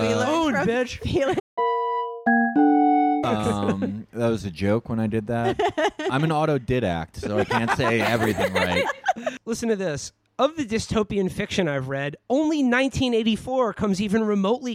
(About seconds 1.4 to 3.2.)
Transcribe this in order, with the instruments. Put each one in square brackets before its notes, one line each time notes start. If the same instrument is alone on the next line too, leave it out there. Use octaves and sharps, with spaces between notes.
[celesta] A#4 F5 [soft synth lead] B5
[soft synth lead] A#3 [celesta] F5 G5 G#6
[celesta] D4 A4 G5 [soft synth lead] F#5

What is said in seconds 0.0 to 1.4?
we learned from bitch. Felix.